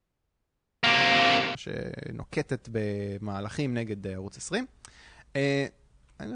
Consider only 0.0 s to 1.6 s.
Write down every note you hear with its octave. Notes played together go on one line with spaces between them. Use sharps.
C3 A#3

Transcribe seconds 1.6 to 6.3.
שנוקטת במהלכים נגד אה, ערוץ 20. אני